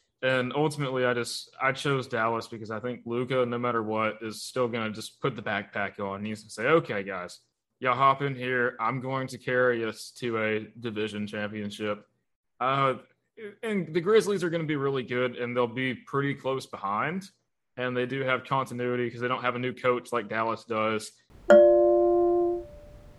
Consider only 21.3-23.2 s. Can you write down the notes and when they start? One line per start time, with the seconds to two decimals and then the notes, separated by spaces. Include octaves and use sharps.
21.50 F4 D5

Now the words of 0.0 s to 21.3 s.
and ultimately, I just I chose Dallas because I think Luka, no matter what, is still going to just put the backpack on. He's going to say, "Okay, guys, y'all hop in here. I'm going to carry us to a division championship." Uh, and the Grizzlies are going to be really good, and they'll be pretty close behind. And they do have continuity because they don't have a new coach like Dallas does.